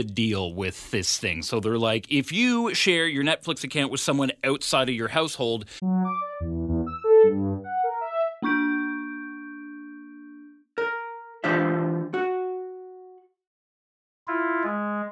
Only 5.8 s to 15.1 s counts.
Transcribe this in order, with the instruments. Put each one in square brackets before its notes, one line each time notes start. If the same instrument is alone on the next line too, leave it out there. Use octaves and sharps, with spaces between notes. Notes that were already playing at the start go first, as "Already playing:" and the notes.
[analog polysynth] F#3
D6
D5
E2
E2
E6
A4
G2
F#5
A#4
E5
[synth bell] A#3 D4 C#6 G6 D7
[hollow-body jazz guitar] A#4
E3 D4 F4 G4 C5 E5
F#4
[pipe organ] E4 F4
G#3